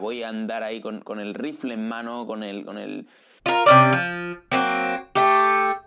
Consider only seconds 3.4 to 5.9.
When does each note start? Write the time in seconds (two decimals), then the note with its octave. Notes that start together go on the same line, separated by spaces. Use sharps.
3.46 F4 A#4
3.66 C3 C#4 D5
3.93 F3
4.52 F#3 A#3 C4
5.15 A3 G4